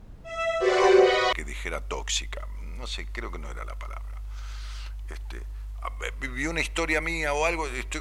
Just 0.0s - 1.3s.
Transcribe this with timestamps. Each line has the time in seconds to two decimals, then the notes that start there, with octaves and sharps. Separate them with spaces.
0.23 E5
0.58 F#4 G4 B4 C5 D5 F#5
0.97 D#5 F#5 B5 C#6